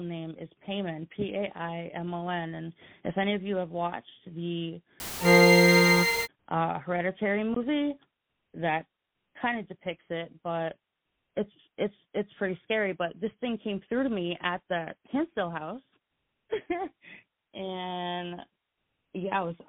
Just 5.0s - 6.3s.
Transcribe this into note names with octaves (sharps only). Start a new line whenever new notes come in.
F3 A#4 C7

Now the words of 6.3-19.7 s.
uh, Hereditary movie, that kind of depicts it, but it's it's it's pretty scary. But this thing came through to me at the Hinsdale house, and yeah, I was